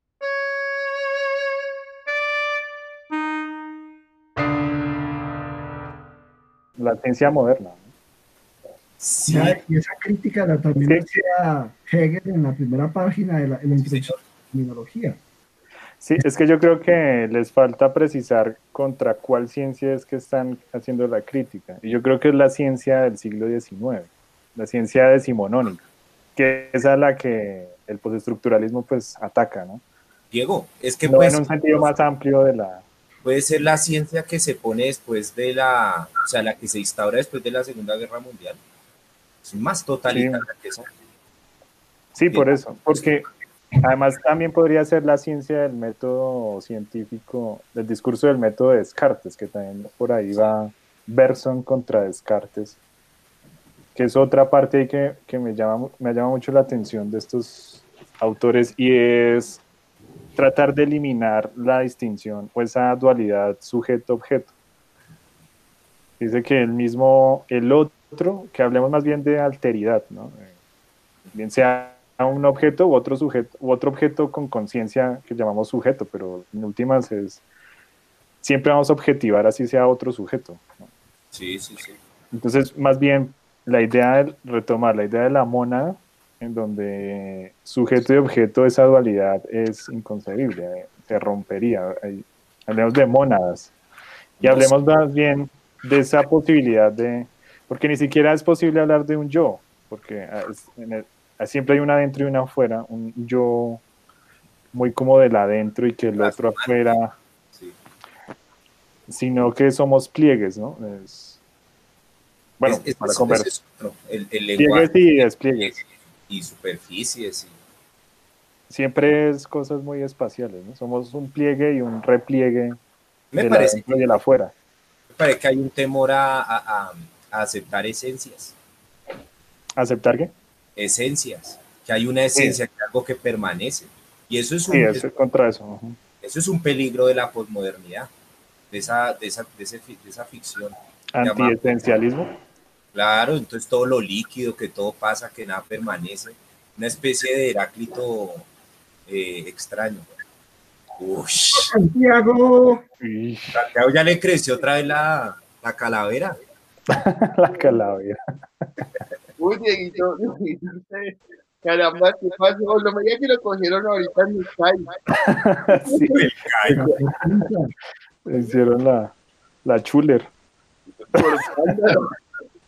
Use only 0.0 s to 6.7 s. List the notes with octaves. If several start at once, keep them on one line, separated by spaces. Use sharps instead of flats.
C#5
D5
D#4
E1 C#2 D3 D4 D#6 C7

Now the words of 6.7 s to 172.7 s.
la ciencia moderna. Sí. Y esa crítica la también decía Hegel en la primera página de la, en la introducción de la terminología. Sí, es que yo creo que les falta precisar contra cuál ciencia es que están haciendo la crítica. Y yo creo que es la ciencia del siglo XIX, la ciencia decimonónica, que es a la que el postestructuralismo pues ataca, ¿no? Diego, es que no pues, en un sentido más amplio de la... Puede ser la ciencia que se pone después de la, o sea, la que se instaura después de la Segunda Guerra Mundial. Es más totalitaria sí. que eso. Sí, por eso, porque Además, también podría ser la ciencia del método científico, del discurso del método de Descartes, que también por ahí va Berson contra Descartes, que es otra parte que, que me, llama, me llama mucho la atención de estos autores y es tratar de eliminar la distinción o esa dualidad sujeto-objeto. Dice que el mismo, el otro, que hablemos más bien de alteridad, ¿no? bien sea a un objeto u otro sujeto u otro objeto con conciencia que llamamos sujeto, pero en últimas es siempre vamos a objetivar así sea otro sujeto. ¿no? Sí, sí, sí. Entonces, más bien la idea de retomar la idea de la mónada en donde sujeto y objeto esa dualidad es inconcebible, se rompería. Hablemos de mónadas y hablemos más bien de esa posibilidad de, porque ni siquiera es posible hablar de un yo, porque en el, siempre hay una adentro y una afuera, un yo muy como del adentro y que el otro afuera, Sí. sino que somos pliegues, ¿no? Es, bueno, Es- es- para conversar. es el, Pliegues y despliegues. y superficies. y- Siempre es cosas muy espaciales, ¿no? Somos un pliegue y un repliegue Me del parece, adentro y el afuera. me parece que hay un temor a, a- a- a aceptar esencias. ¿Aceptar qué? Esencias. Que hay una esencia, que algo que permanece. Y eso es un, Sí, estoy contra eso. eso es un peligro de la posmodernidad, de esa, de esa, de ese fi- de esa ficción. Antiesencialismo. Claro, entonces todo lo líquido, que todo pasa, que nada permanece. Una especie de Heráclito eh, extraño. Uy, Santiago, Santiago ya le creció otra vez la, la calavera. la calavera. Uy, Dieguito, Dieguito, caramba, ¿qué pasó? No me diga que lo cogieron ahorita en mi calle. Sí, la pregunta, hicieron la, la chuler.